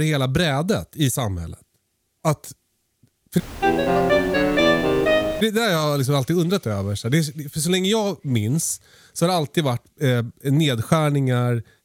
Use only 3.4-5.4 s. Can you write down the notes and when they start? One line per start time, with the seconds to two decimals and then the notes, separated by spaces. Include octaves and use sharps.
3.61 E2 G4
3.78 C#5
3.86 C3 F3
3.94 D5
4.09 F#2 D5
4.33 D3 F#3 C#5
4.57 E2 D5
4.81 C3 D#3
5.05 G#2 D#5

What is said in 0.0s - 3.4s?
hela brädet i samhället? Att, för